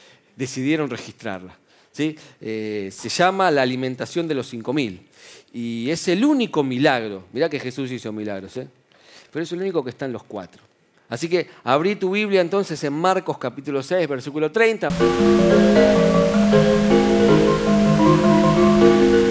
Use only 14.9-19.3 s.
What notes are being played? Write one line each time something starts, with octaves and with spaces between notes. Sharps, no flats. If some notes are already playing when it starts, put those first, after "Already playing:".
Already playing: F3
C4 F4 A#4
G#3
F4
F3
G#4 C5
G#3
C4 A#4 D#5
F3
F3
G#3
D#3 G#4 C5
G#3
C4 F4 A#4
G#3
A#4
D#3 D#4 G#4
D#3
G#3
D#3
D#4
D#3 F4
G#3
D#4
D#3
F4
G#3
C4 F4 A#4
C4
A#4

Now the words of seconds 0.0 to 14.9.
decidieron registrarla. ¿sí? Eh, se llama la alimentación de los cinco mil. Y es el único milagro. Mirá que Jesús hizo milagros, ¿eh? pero es el único que está en los cuatro. Así que abrí tu Biblia entonces en Marcos capítulo 6, versículo 30.